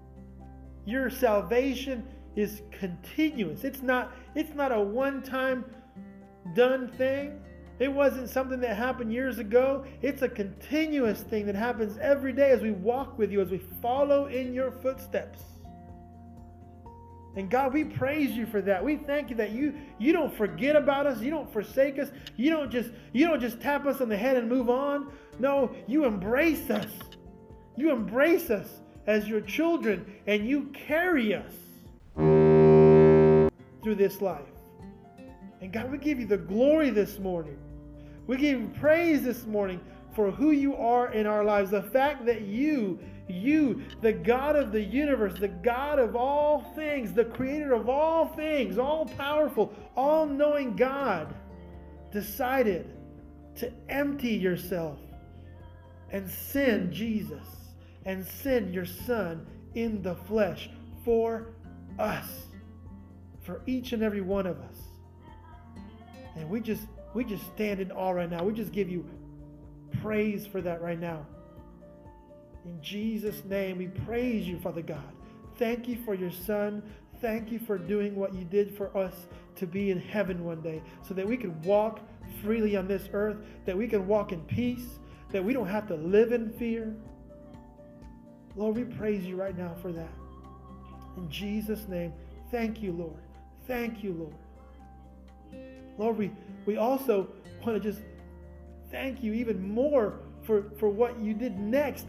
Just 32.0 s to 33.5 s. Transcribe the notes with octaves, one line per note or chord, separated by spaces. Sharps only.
D#2